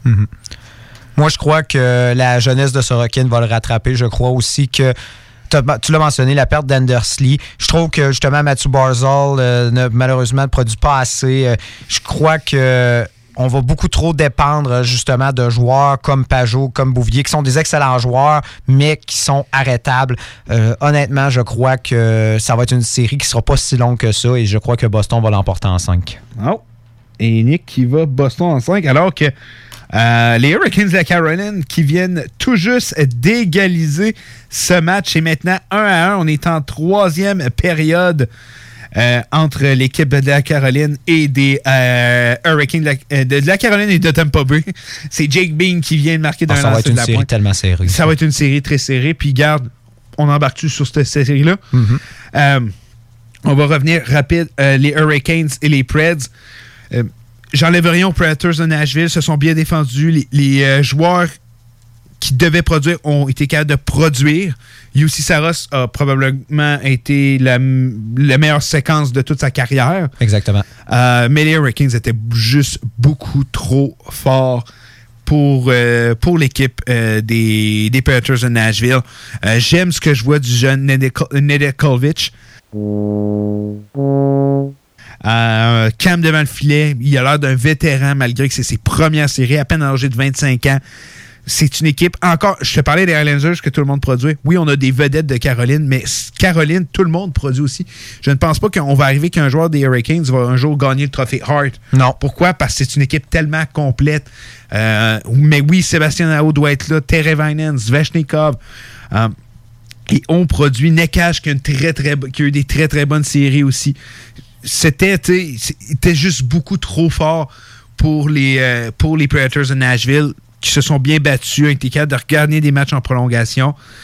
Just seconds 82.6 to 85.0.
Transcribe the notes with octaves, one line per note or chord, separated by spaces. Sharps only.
G#2
C#3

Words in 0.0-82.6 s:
Mhm. Moi, je crois que la jeunesse de Sorokin va le rattraper. Je crois aussi que tu l'as mentionné, la perte d'Andersley. Je trouve que justement Mathieu Barzal ne, malheureusement ne produit pas assez. Je crois que on va beaucoup trop dépendre justement de joueurs comme Pajot, comme Bouvier, qui sont des excellents joueurs, mais qui sont arrêtables. Euh, honnêtement, je crois que ça va être une série qui sera pas si longue que ça et je crois que Boston va l'emporter en 5. Oh. Et Nick qui va Boston en 5, alors que euh, les Hurricanes de la Caroline qui viennent tout juste d'égaliser ce match. Et maintenant 1 à 1. On est en troisième période euh, entre l'équipe de la Caroline et des euh, Hurricanes de la, euh, de- la Caroline et de Tampa Bay. C'est Jake Bean qui vient de marquer dans Ah, ça va être une série pointe. tellement serrée. Ça va être une série très serrée. Puis garde, on embarque-tu sur cette série-là? Mm-hmm. Euh, on va revenir rapide. Les Hurricanes et les Preds. J'enlève rien aux Predators de Nashville. Se sont bien défendus. Les, les, joueurs qui devaient produire ont été capables de produire. UC Saros a probablement été la, la meilleure séquence de toute sa carrière. Exactement. Euh, mais les Hurricanes étaient juste beaucoup trop forts pour, euh, pour l'équipe euh, des, des Predators de Nashville. Euh, J'aime ce que je vois du jeune Nedeko- Nedekovic.